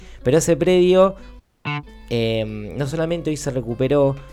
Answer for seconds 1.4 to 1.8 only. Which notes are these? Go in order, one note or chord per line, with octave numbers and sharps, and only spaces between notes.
D3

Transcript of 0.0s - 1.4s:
Pero ese predio